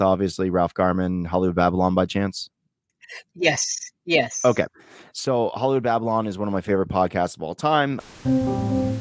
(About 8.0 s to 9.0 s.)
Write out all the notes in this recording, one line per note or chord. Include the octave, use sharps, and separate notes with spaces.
C3 C4
A#2
G3
A2
C4
G2
A2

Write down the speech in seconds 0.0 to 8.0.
Obviously, Ralph Garman, Hollywood Babylon, by chance. Yes. Yes. Okay. So Hollywood Babylon is one of my favorite podcasts of all time.